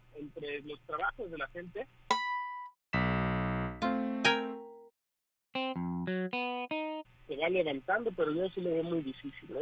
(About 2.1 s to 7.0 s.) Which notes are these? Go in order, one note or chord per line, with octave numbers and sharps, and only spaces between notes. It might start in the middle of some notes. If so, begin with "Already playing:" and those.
B5
B1 B6 E7
A3 C4 F4
A#4 G5 G#5
C4
F2
F#3
B3
D#4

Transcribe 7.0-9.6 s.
se va levantando, pero yo sí lo veo muy difícil, ¿no?